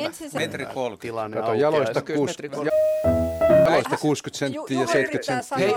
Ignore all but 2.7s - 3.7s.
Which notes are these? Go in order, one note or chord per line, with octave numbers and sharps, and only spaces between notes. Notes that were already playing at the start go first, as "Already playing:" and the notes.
Already playing: D#5
E2 E5
E5
C#3 F3 D#5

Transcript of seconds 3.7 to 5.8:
jaloista 60 Ju- senttiä ja Juha 70 yrittää senttiä.